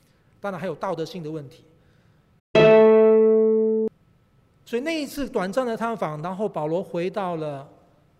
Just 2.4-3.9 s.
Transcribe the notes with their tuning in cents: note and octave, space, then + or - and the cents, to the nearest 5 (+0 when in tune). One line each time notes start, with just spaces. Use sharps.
A3 +0 E5 -5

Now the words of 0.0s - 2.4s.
当然还有道德性的问题。